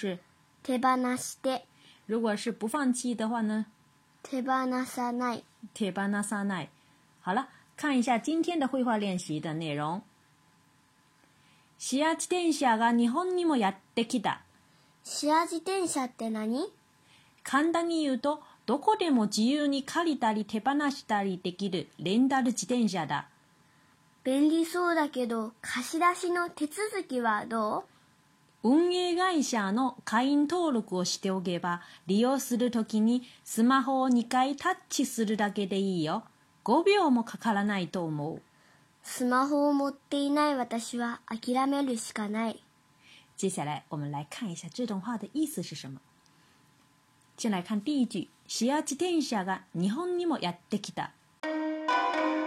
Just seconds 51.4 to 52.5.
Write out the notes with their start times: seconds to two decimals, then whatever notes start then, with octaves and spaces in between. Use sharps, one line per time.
51.43 D#4
51.88 F4 G4 B4
52.13 C3 D#4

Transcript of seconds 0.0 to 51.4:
手放。手放。手放。如果的再就是。手放。手放。手放。这是词典型。如果的再有是。手放。手放。手放。的再有礼貌一点，就是。手放。手放。手放。这是词典型。如果我们说的一下今天手放。手放。手放。的绘画练习手放。手放。手放。的内容。シア自転車が日本にもやってきた。シア自転車って何簡単に言うと、どこでも自由に借りたり手放したりできるレンタル自転車だ。便利そうだけど、貸し出しの手続きはどう 運営会社の会員登録をしておけば、利用するときにスマホを2回タッチするだけでいいよ。5秒もかからないと思う。スマホを持っていない私は諦めるしかない。接下来我们来看一下这段话的意思是什么。先来看第一句，シア自転車が日本にもやってきた。